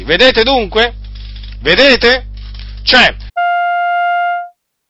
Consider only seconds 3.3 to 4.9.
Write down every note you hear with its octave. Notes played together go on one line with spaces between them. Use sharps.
F5